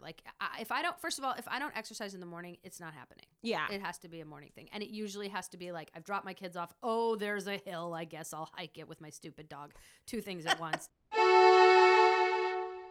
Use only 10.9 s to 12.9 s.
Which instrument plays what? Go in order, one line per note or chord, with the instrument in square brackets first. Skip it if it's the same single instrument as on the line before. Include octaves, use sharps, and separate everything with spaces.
[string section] F#4 A4